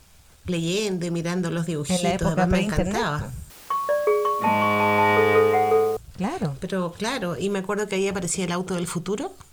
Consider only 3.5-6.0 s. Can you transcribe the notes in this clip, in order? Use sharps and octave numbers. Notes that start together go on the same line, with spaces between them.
C#6
D5
G#4
C#6
G#2 G#3 A5
C#6
A5
A5
A4
A4
F#5
A4